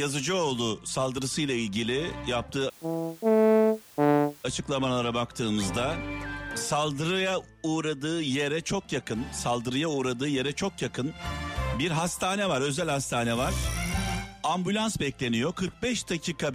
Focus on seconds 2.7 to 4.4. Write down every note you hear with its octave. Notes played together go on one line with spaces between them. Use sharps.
E3
A3
D3